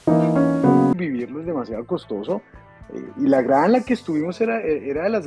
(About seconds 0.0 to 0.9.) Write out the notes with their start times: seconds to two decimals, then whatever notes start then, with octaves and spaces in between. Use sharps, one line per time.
0.07 E3 A#3 D#4 E4
0.35 C#4
0.63 C#3 F#3 A#3 B3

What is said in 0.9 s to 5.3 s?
vivirlo es demasiado costoso. Eh, y la grada en la que estuvimos era, era de las